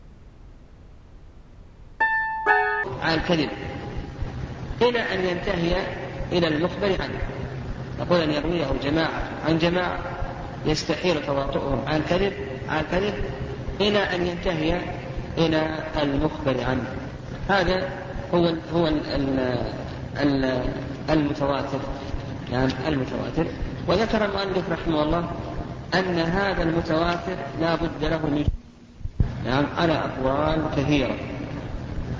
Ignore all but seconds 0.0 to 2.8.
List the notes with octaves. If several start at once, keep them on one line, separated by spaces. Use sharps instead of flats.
A5
G#4 F#5 G#5 A5